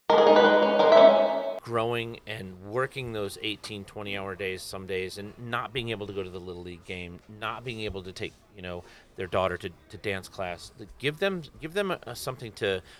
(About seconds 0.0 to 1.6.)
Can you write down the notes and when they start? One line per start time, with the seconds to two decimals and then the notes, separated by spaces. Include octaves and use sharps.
0.10 G#3 A#4
0.18 G#4
0.27 D#4 A#4
0.36 B4
0.45 G#3
0.62 C#4
0.79 G#3 A#4
0.92 E5
0.97 C#4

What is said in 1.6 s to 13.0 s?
growing and working those 18 20 hour days some days and not being able to go to the little league game not being able to take you know their daughter to, to dance class give them give them a, a something to